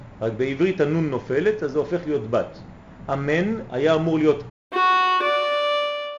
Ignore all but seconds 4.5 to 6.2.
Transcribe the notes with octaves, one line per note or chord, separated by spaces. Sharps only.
F#4
D5